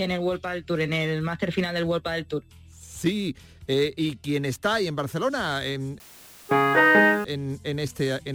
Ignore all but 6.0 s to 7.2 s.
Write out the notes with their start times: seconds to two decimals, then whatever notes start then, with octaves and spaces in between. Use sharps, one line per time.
6.51 C#3 G#4
6.75 D#4 B4 D#5 A#5
6.95 G#3